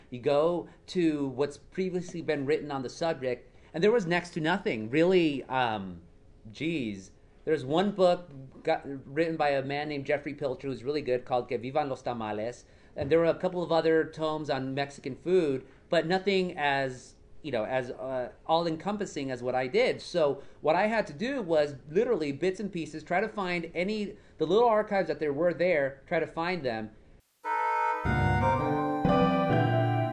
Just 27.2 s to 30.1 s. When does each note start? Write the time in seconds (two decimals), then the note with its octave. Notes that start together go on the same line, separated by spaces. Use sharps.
27.44 D#4 A4 B4
28.05 C#2 G2 A#2 A#4 F5 F#5
28.41 B2 D#4 A#4 C5 D6
28.59 D3 G5
29.05 E3 F#3 C4 B4 D5
29.49 A#2 D3 E4 G6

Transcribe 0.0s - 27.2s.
you go to what's previously been written on the subject, and there was next to nothing. Really, um, geez there's one book got, written by a man named Jeffrey Pilcher who's really good called Que Vivan los Tamales. And there were a couple of other tomes on Mexican food, but nothing as you know as uh, all encompassing as what I did. So what I had to do was literally bits and pieces, try to find any the little archives that there were there, try to find them,